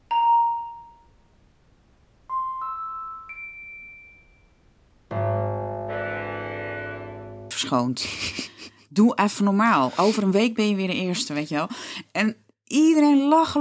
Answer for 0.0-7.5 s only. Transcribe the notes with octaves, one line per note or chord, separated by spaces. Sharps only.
A#5
C6
E6
D7
G#1
D3 E3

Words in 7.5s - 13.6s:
verschoond. Doe even normaal. Over een week ben je weer de eerste, weet je wel. En iedereen lachen,